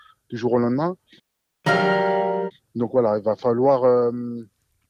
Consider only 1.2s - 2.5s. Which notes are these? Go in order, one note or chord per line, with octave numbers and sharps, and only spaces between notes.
F#3 G3 A#4 F5 F6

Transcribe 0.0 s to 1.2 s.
du jour au lendemain.